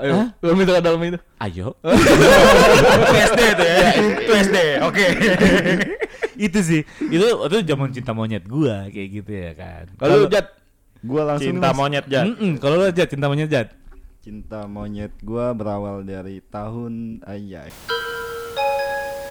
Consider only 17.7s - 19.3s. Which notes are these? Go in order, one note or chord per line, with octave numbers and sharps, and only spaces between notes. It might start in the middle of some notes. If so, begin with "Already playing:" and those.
A#4 B5 E6 F6 G6
C#5 G#5 D#7
G#6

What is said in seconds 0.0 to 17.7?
Ayo. Hah? Kalau misalnya dalamnya itu. Ayo. Itu SD tuh ya. Itu SD. Oke. itu sih. Itu itu zaman cinta monyet gua kayak gitu ya kan. Kalau Jat, Gua langsung Cinta monyet Jan. Mm-mm, kalau lu aja cinta monyet Jad. Cinta monyet gua berawal dari tahun ayah.